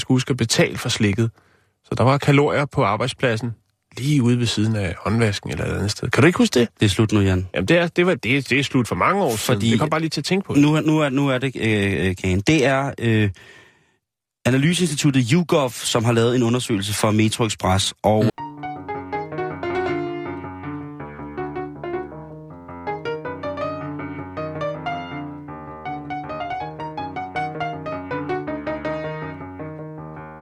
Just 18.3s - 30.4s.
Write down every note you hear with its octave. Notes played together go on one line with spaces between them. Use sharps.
D3 A#5
D3
F#5
F#2
G#4
F#2
D#3 G#4
D#3
F#4
F#2
F4
F#2
F#4
D3 F4
D3
F#2
F#2
D3
D3
D2
D2
D3 F#4
D3 F#4
D2
F4
D2 F#4
D#3
D#3
F2
F2
D#3 G#4
D#3 A#4
F#2 B4
F#2 D5
D5
D3 D#5
D3
F#2
F#2
D#3 D#5
D#3
D5
F2
F5
F2
D3
D3
D#2
D#2
D3 F#5
D3
F#5
D#2
D#5
D#2 F5
F#5
D#3 G#5
D#3 A#5
F#2 G#5
F#2 F#5
D#3 F#5
D#3
F5
F#2
D#5
F#2
D3 B4
D3 F#4
D2 D#4
D2 D#4
D#3 D#4
D#3
F#2
F#2
D#3
D#3
D#2
D#2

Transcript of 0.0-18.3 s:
skulle huske at betale for slikket. Så der var kalorier på arbejdspladsen, lige ude ved siden af håndvasken eller et andet sted. Kan du ikke huske det? Det er slut nu, Jan. Jamen, det er, det var, det, det er slut for mange år siden. Fordi- Det kom bare lige til at tænke på det. Nu, er- nu, er, nu er det, øh, øh, Kagen. Det er øh, Analyseinstituttet YouGov, som har lavet en undersøgelse for Metro Express, og mm.